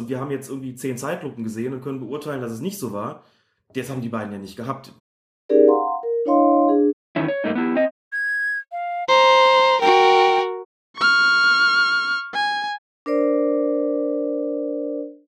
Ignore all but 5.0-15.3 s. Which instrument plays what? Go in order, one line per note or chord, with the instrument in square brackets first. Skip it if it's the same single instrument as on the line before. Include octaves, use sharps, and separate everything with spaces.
[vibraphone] C#4 D#4 G4 G#4 A#4 D5
F5 F#5 A#5 C6
A#4
D4 E4 C#5 D#5 F5 C6
D4 G#4
[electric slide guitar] E2 D#3 C#4 E4
C#5
G2 A3 A#3 D#4
B3 E4 G4
C4 D#5
[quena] G#6
F5
[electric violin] C5 [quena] A#5
[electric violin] F#4 A#4 [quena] G5
[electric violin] C#6 F6
G#5
[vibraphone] D4 A#4 C5 D5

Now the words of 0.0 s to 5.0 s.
Und wir haben jetzt irgendwie zehn Zeitlupen gesehen und können beurteilen, dass es nicht so war. Das haben die beiden ja nicht gehabt.